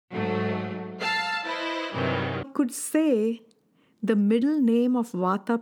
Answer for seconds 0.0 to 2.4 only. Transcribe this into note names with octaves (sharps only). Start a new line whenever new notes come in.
G#2 F#3 A3
F5 A5 E6 C7
E4 B4 C5 D#5
G2 C3 D#3 E3 F#3 G3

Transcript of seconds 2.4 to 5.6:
could say the middle name of Vata